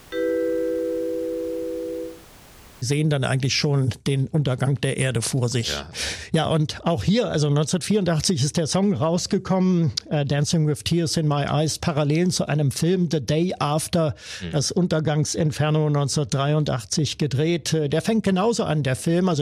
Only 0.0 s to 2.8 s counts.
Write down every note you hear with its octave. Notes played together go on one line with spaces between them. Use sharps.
E4 G4 B4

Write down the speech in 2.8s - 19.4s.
sehen dann eigentlich schon den Untergang der Erde vor sich. Ja. Ja, und auch hier, also 1984 ist der Song rausgekommen, äh, Dancing with Tears in My Eyes, parallel zu einem Film The Day After, das Untergangsinferno 1983 gedreht. Äh, Der fängt genauso an, der Film. Also